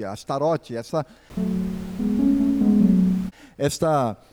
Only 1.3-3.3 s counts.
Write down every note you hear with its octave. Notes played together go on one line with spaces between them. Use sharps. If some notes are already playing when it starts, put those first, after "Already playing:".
F#3 A3
G#3 B3
A3 C#4
A3 C#4
G#3 B3
F#3 A3